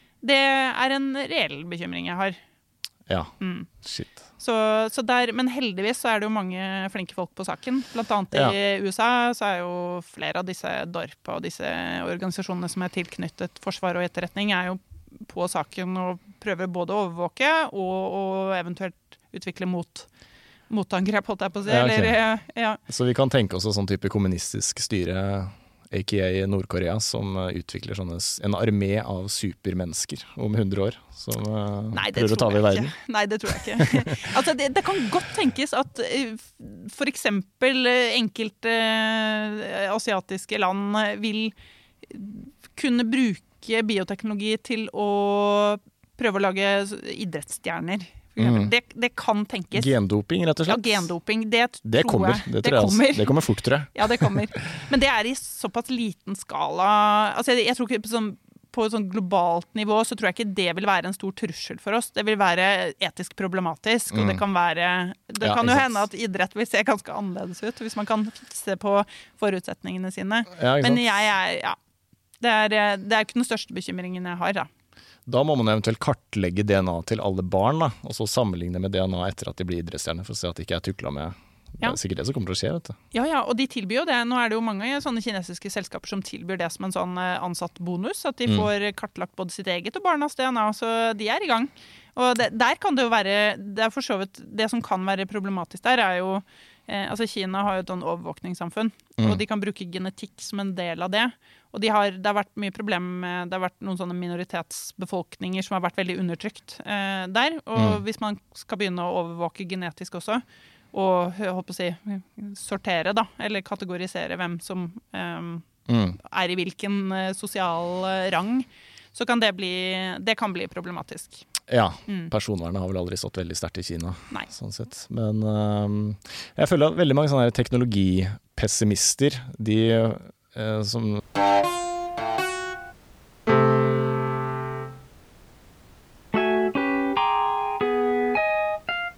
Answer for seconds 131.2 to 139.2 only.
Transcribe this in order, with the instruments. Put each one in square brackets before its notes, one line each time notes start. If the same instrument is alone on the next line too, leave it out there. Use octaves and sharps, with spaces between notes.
[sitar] G2
F4
A2
F#4
[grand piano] C3 A3
[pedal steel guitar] A3 F#4 E5 G#5
C#4 G4 B4
G#4 G5 A#5 C6 D6
B3 G#4
D#5 G#5
F5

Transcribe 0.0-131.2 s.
det er en reell bekymring jeg har. Ja. Mm. Shit. Så, så der, men heldigvis så er det jo mange flinke folk på saken. Blant annet i USA så er jo flere av disse DORP og disse organisasjonene som er tilknyttet forsvar og etterretning, er jo på saken og prøver både å overvåke og, og eventuelt utvikle mot, motangrep, holdt jeg på å si. Ja, okay. Eller, ja. Så vi kan tenke oss et sånn type kommunistisk styre, aka Nord-Korea, som eh, utvikler sånne, en armé av supermennesker om 100 år, som eh, Nei, det prøver å ta tror over verden. ikke. Nei, det tror jeg ikke. altså, det, det kan godt tenkes at f.eks. eh, enkelte eh, asiatiske land vil kunne bruke bioteknologi til å prøve å lage idrettsstjerner. Mm. Det, det kan tenkes. Gendoping, rett og slett? Ja, gendoping. Det, Det tror kommer. jeg. Det, tror jeg, altså. kommer. det kommer fort, tror jeg. Ja, det kommer. Men det er i såpass liten skala Altså, jeg, jeg tror ikke på sånn, på et sånn globalt nivå så tror jeg ikke det vil være en stor trussel for oss. Det vil være etisk problematisk, og Mm. det kan være Det Ja, kan jo hende at idrett vil se ganske annerledes ut hvis man kan fikse på forutsetningene sine. Ja, Men jeg er Ja. Det er, det er ikke den største bekymringen jeg har, da. Da må man eventuelt kartlegge DNA til alle barn, da, og så sammenligne med DNA etter at de blir idrettsstjerner, for å se at de ikke er tukla med Det er sikkert det som kommer til å skje. vet du. Ja, ja, og de tilbyr jo det. Nå er det jo mange sånne kinesiske selskaper som tilbyr det som en sånn ansatt bonus. At de Mm. får kartlagt både sitt eget og barnas DNA, så de er i gang. Og det, der kan det jo være Det er for så vidt Det som kan være problematisk der, er jo eh, Altså, Kina har jo et sånn overvåkningssamfunn, Mm. og de kan bruke genetikk som en del av det. Og de har, det har vært mye problem med Det har vært noen sånne minoritetsbefolkninger som har vært veldig undertrykt eh, der. Og Mm. hvis man skal begynne å overvåke genetisk også, og håper å si, sortere, da, eller kategorisere hvem som eh, Mm. er i hvilken eh, sosial eh, rang, så kan det bli, det kan bli problematisk. Ja. Mm. Personvernet har vel aldri stått veldig sterkt i Kina. Nei. sånn sett. Men uh, jeg føler at veldig mange sånne teknologipessimister, de øh, som